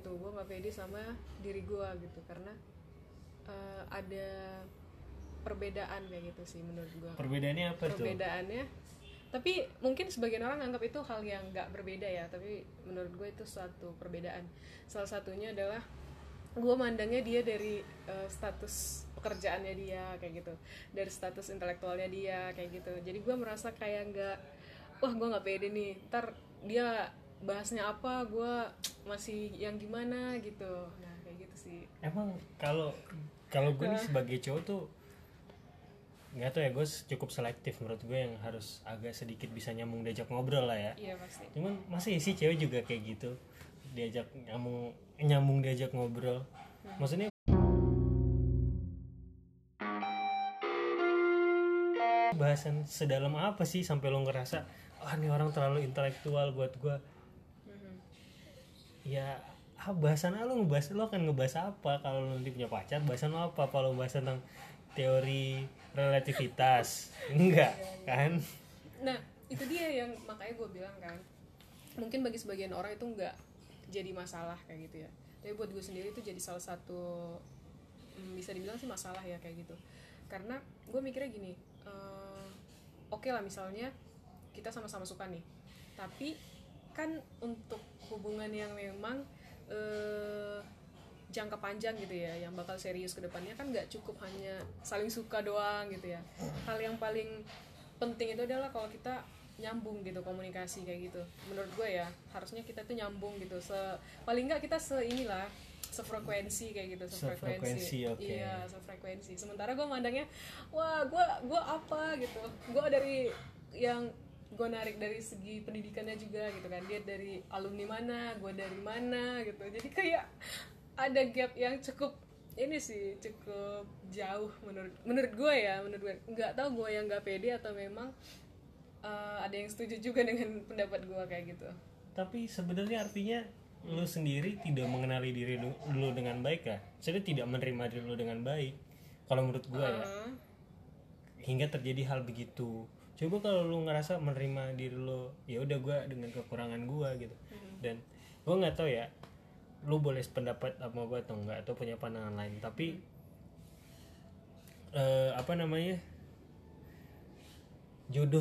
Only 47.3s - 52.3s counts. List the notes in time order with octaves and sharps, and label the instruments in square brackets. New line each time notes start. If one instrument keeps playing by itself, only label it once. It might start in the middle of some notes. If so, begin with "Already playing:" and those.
[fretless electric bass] B1 F2 F3 F#3
[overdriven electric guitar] G#2
G5
F4 G#4
F4
A#4 F5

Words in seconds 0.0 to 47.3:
gitu. Gue nggak pede sama diri gue gitu. Karena eh, ada perbedaan kayak gitu sih menurut gue perbedaannya apa perbedaannya tapi mungkin sebagian orang anggap itu hal yang nggak berbeda ya tapi menurut gue itu suatu perbedaan. Salah satunya adalah gue mandangnya dia dari eh, status pekerjaannya dia kayak gitu. Dari status intelektualnya dia kayak gitu. Jadi gue merasa kayak nggak wah gue nggak pede nih. Ntar dia bahasnya apa gue masih yang gimana gitu. Nah kayak gitu sih. Emang kalau kalau gue nih sebagai cowok tuh nggak tahu ya gue cukup selektif menurut gue yang harus agak sedikit bisa nyambung diajak ngobrol lah ya. Iya pasti. Cuman masih sih cewek juga kayak gitu diajak nyambung nyambung diajak ngobrol. Maksudnya